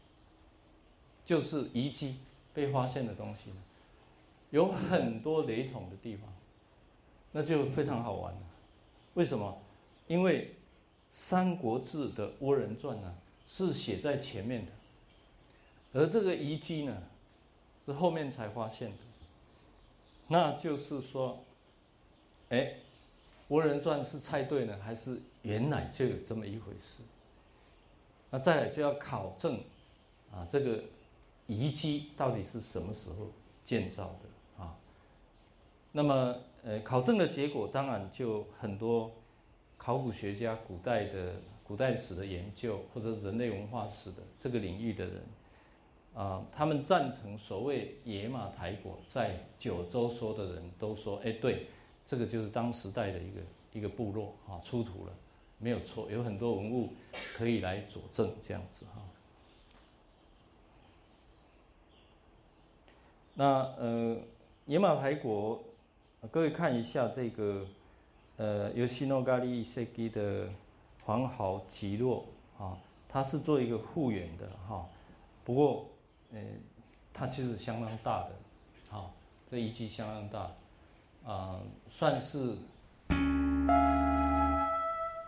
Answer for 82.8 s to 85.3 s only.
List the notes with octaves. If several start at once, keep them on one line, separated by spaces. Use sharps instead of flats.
D2 C#4
E5 F5 G#5